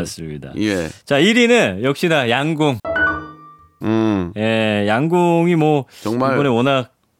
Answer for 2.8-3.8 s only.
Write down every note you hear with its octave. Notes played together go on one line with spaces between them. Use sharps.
E5
F#6
D6